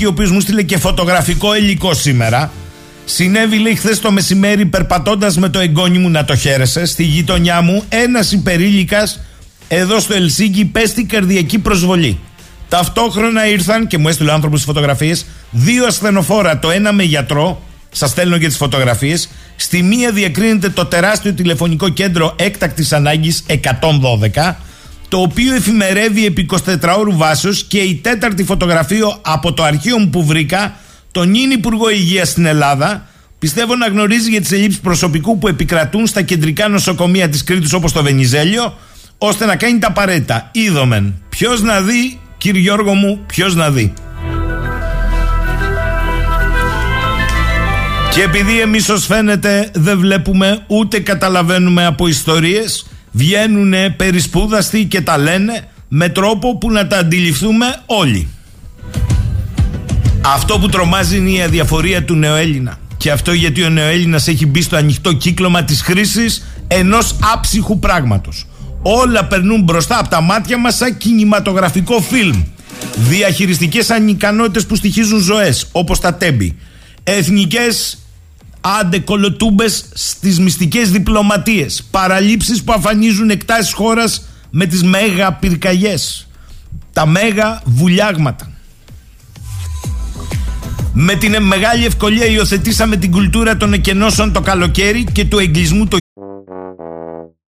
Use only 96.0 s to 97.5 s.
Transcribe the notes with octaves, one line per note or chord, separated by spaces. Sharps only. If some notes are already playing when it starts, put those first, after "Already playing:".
G2
F#2
E2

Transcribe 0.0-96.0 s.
ο οποίος μου στείλε και φωτογραφικό υλικό σήμερα. Συνέβη λέει χθες το μεσημέρι περπατώντας με το εγγόνι μου να το χαίρεσαι στη γειτονιά μου ένας υπερήλικας εδώ στο Ελσίγκη πέστη καρδιακή προσβολή. Ταυτόχρονα ήρθαν και μου έστειλε ο άνθρωπος τις φωτογραφίες δύο ασθενοφόρα, το ένα με γιατρό, σας στέλνω και τις φωτογραφίες. Στη μία διακρίνεται το τεράστιο τηλεφωνικό κέντρο έκτακτης ανάγκης 112, το οποίο εφημερεύει επί 24 ώρου βάσεως και η τέταρτη φωτογραφία από το αρχείο μου που βρήκα, τον νυν Υπουργό Υγείας στην Ελλάδα, πιστεύω να γνωρίζει για τις ελλείψεις προσωπικού που επικρατούν στα κεντρικά νοσοκομεία της Κρήτη όπως το Βενιζέλιο, ώστε να κάνει τα απαραίτητα. Είδομεν. Ποιος να δει, κύριε Γιώργο μου, ποιος να δει. Και επειδή εμείς ως φαίνεται δεν βλέπουμε ούτε καταλαβαίνουμε από ιστορίες βγαίνουν περισπούδαστοι και τα λένε με τρόπο που να τα αντιληφθούμε όλοι. Αυτό που τρομάζει είναι η αδιαφορία του νεοέλληνα. Και αυτό γιατί ο νεοέλληνας έχει μπει στο ανοιχτό κύκλωμα της χρήσης ενός άψυχου πράγματος. Όλα περνούν μπροστά από τα μάτια μας σαν κινηματογραφικό φιλμ. Διαχειριστικές ανικανότητες που στοιχίζουν ζωές, όπως τα τέμπη. Εθνικές άντε κολοτούμπες στις μυστικές διπλωματίες. Παραλήψεις που αφανίζουν εκτάσεις χώρας με τις μέγα πυρκαγιές. Τα μέγα βουλιάγματα. Με την μεγάλη ευκολία υιοθετήσαμε την κουλτούρα των εκενώσεων το καλοκαίρι και του εγκλισμού το